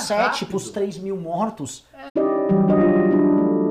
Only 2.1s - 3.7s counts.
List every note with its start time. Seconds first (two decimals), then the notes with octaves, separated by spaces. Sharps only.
2.16 C#4 D#4 E4 G4 D5 D#5
2.49 E3 F#3 G3 G4
2.68 D4 F#4 D#5
2.81 F4
3.11 D4 E4
3.38 A3